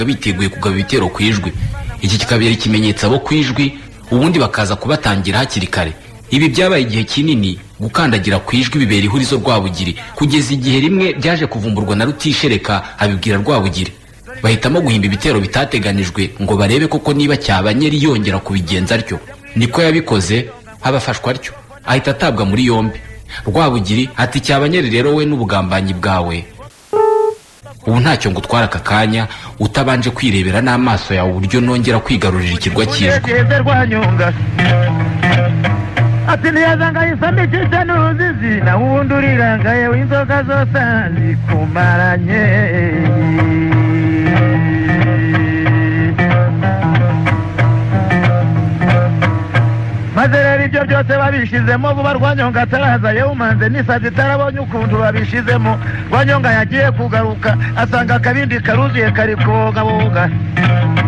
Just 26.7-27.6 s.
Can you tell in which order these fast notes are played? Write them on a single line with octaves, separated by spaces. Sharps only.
G#4 A4 A5